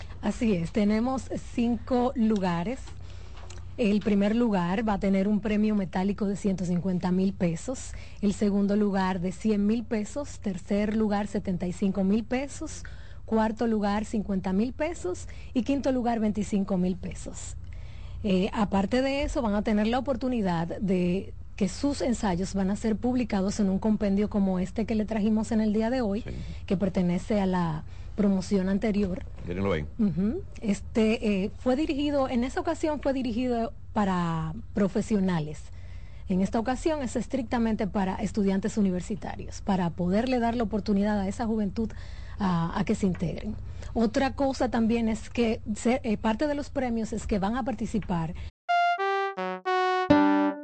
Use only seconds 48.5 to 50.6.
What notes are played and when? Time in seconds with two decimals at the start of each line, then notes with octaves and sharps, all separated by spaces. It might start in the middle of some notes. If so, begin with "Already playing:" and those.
48.69 F5
48.99 G4
49.37 F#3
49.67 F#4
50.10 G3 D4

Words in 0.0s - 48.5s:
Así es, tenemos cinco lugares el primer lugar va a tener un premio metálico de 150 mil pesos, el segundo lugar de 100 mil pesos, tercer lugar 75 mil pesos, cuarto lugar 50 mil pesos. Y quinto lugar 25 mil pesos. Eh, aparte de eso, van a tener la oportunidad de que sus ensayos van a ser publicados en un compendio como este que le trajimos en el día de hoy, que pertenece a la promoción anterior. Este eh, fue dirigido, en esa ocasión fue dirigido para profesionales, En esta ocasión es estrictamente para estudiantes universitarios, para poderle dar la oportunidad a esa juventud a, que se integren. Otra cosa también es que eh, parte de los premios es que van a participar